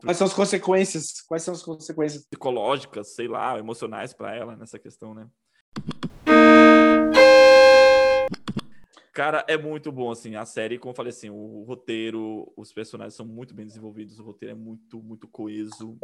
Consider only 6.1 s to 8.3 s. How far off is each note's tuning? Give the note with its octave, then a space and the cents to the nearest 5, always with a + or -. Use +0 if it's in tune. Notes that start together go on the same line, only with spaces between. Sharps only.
A#3 -15 D#4 +0
C5 +15 G#5 -25